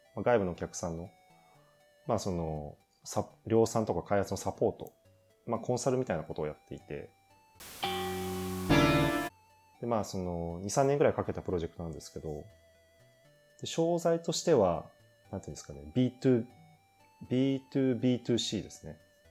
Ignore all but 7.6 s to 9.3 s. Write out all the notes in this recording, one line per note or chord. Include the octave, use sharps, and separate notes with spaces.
F#2 F#4 G5
D#1 D#2 C#3 A#3 D4 E4 F4